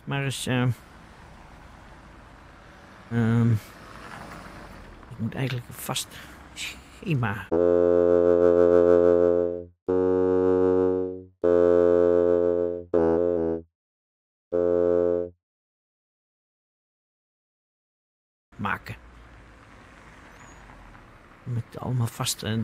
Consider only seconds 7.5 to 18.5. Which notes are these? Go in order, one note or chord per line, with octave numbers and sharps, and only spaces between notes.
E2
F2
F#2
F2
F2
E2
F2
E2
F2